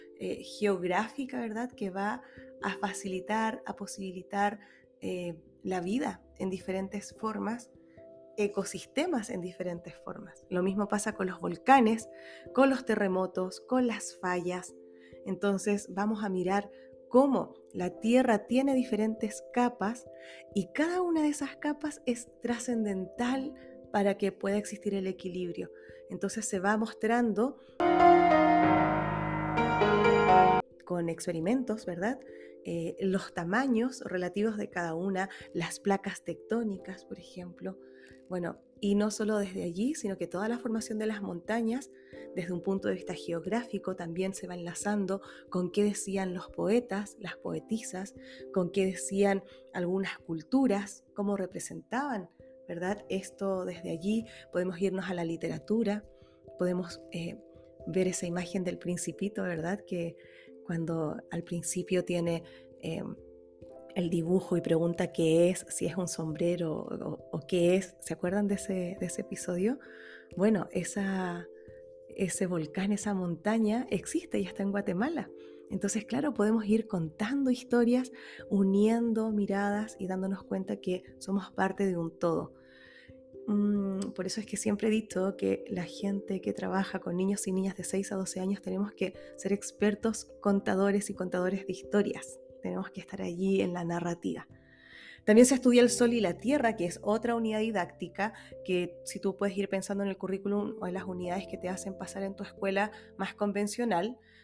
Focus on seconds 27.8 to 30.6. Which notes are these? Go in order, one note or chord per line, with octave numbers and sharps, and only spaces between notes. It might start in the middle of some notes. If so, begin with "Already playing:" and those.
Already playing: A#1 G#2 F#3 D#4 F4 D#5 F5 F#5
F4 F5
D#4 D#5
G#1 G#2 F#3
A#3 A#4
G#3 G#4
A#3 A#4
F#3 F#4